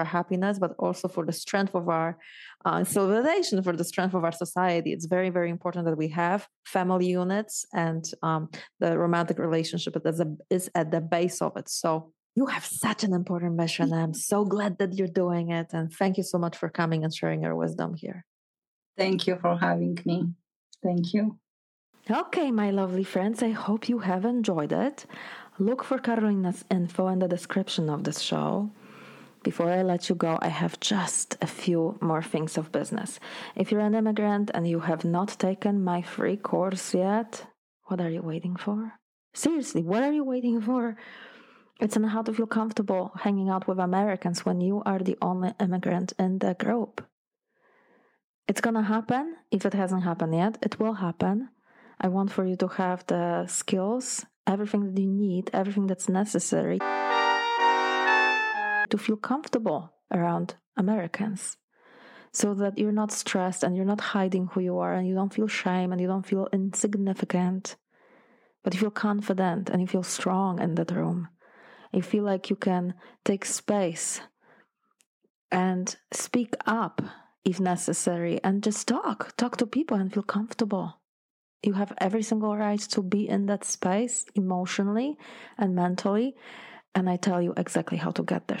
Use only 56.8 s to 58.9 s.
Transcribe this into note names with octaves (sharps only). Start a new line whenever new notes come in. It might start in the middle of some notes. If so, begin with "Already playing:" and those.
Already playing: B3 D4 G4
A#4 A#5
C4 D#4 F#4 A#4 A#5
A4 A5
G#3 G#5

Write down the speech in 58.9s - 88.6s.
to feel comfortable around Americans. So that you're not stressed and you're not hiding who you are and you don't feel shame and you don't feel insignificant. But you feel confident and you feel strong in that room. You feel like you can take space and speak up if necessary and just talk. Talk to people and feel comfortable. You have every single right to be in that space emotionally and mentally and i tell you exactly how to get there.